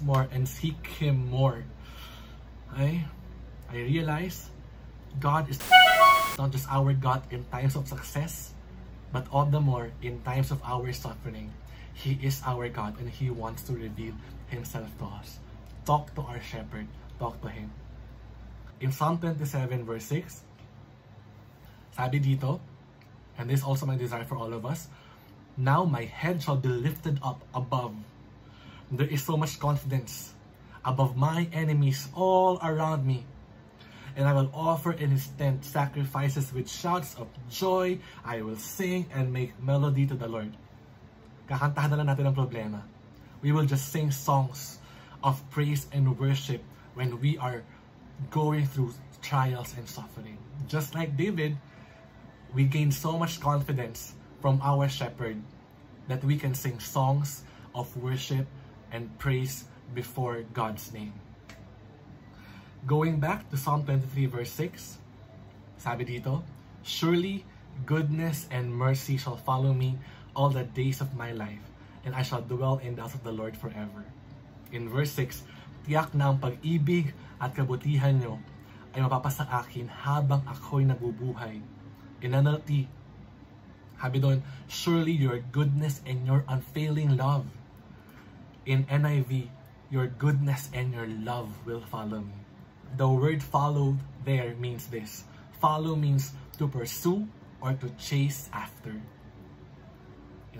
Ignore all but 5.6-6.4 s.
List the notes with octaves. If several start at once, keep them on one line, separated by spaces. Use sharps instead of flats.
F#5
E5
C#6